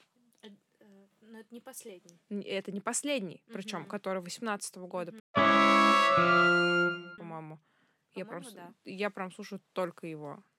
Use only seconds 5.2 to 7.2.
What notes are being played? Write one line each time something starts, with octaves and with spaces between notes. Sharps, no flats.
G#3 C#4 E4 C#5 E5 D6
F3 F6